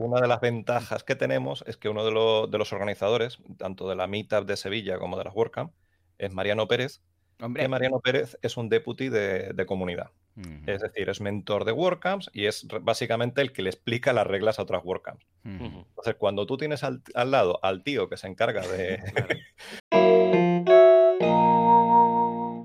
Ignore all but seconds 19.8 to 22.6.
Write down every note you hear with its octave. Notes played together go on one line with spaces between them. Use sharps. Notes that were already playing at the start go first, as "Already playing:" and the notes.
F#2 A#3 E4
F3
F#4 C#5 E5
A#1 A#3 D#5